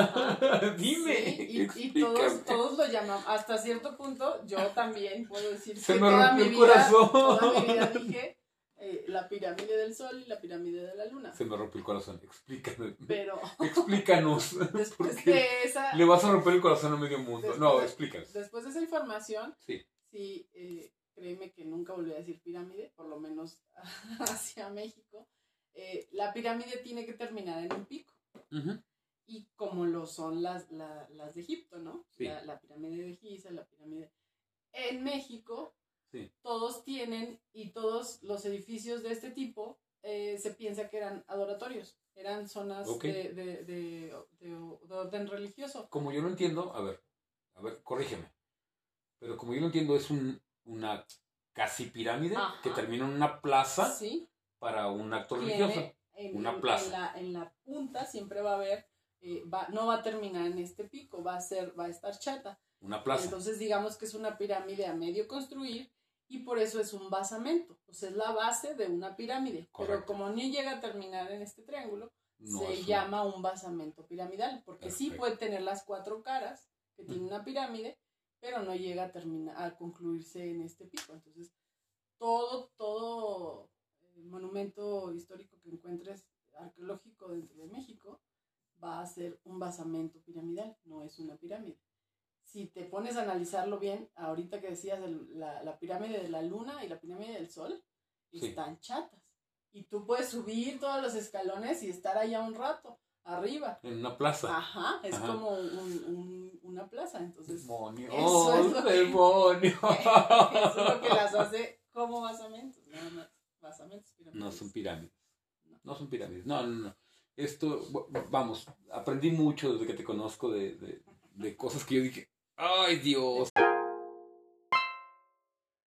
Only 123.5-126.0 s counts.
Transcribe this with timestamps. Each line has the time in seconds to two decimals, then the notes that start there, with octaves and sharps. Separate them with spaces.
123.56 F4 G#4 A#4 G5 G#5
124.72 C6 E6